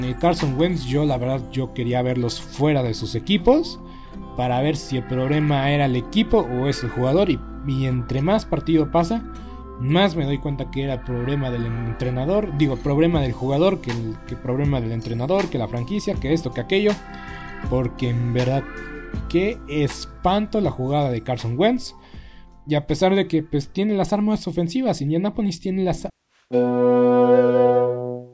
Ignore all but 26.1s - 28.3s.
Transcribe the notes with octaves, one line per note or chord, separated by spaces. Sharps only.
B2 B3 B4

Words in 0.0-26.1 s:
y Carson Wentz, yo la verdad yo quería verlos fuera de sus equipos. Para ver si el problema era el equipo o es el jugador. Y, entre más partido pasa, más me doy cuenta que era problema del entrenador. Digo, problema del jugador que el que problema del entrenador, que la franquicia, que esto, que aquello. Porque en verdad, qué espanto la jugada de Carson Wentz. Y a pesar de que pues tiene las armas ofensivas, Indianapolis tiene las